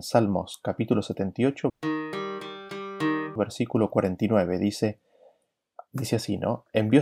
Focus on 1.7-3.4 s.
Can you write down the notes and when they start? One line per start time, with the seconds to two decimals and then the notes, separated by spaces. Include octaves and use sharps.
1.83 D#3
2.13 G3
2.41 G3
2.71 G3
3.00 D#3